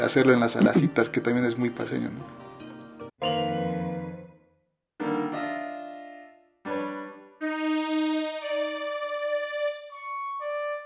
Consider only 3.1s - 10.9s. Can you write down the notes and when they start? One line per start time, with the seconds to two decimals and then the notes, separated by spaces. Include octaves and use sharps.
3.22 F2 D#3 A#3 B4 C5 F7 F#7
5.00 D3 D#3 G3 A#3
5.32 D4 F4 D#5 E5
6.65 G3 D4 B4 C#5
7.40 D#4
8.42 D5
9.92 C#6
10.41 D5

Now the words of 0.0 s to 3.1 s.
hacerlo en las salacitas, que también es muy paseño, ¿no?